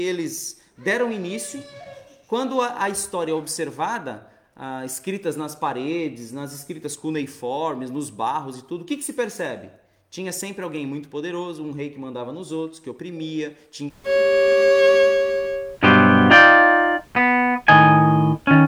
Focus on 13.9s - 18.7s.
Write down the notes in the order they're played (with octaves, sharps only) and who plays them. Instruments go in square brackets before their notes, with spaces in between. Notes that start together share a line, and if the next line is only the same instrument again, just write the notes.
[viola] G4 C#5
[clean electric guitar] G2 B2 F#3 B3 C4 G4
D#4 F4 D5 G5
B3
A2 D#3 D#5 G#5
D#3 C#4